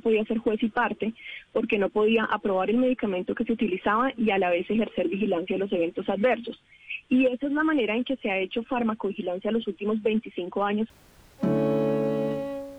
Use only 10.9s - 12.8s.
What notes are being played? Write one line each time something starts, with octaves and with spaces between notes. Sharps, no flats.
D3 A3 C#4 E4